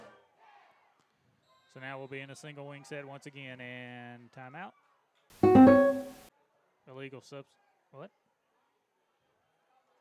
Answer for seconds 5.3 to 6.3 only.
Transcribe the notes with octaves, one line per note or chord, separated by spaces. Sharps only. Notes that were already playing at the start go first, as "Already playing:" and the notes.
F#4
C4
C#5